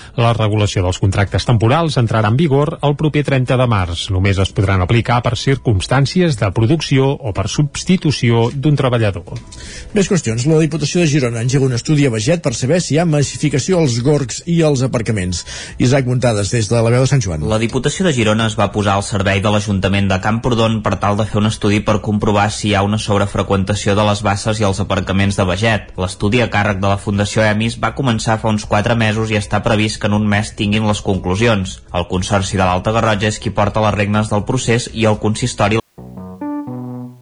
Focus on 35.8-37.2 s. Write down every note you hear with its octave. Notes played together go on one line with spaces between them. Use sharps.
B1
F#2
D4
B2